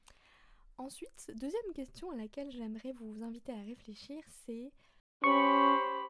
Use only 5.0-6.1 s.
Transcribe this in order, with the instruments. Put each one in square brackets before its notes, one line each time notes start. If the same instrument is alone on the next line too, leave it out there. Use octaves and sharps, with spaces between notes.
[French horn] C#4 [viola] G4 B5 [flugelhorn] C5 [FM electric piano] C#6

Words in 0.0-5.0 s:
Ensuite, deuxième question à laquelle j'aimerais vous inviter à réfléchir, c'est